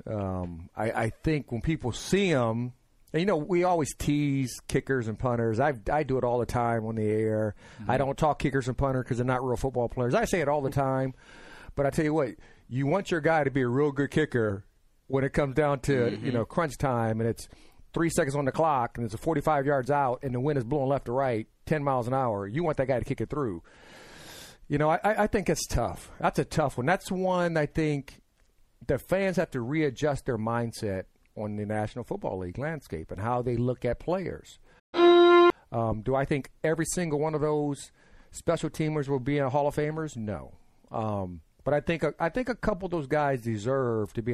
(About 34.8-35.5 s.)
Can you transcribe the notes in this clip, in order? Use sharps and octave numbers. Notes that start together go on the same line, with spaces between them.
F4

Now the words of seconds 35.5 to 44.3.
Um, do I think every single one of those special teamers will be in Hall of Famers? No. Um, But I think a, I think a couple of those guys deserve to be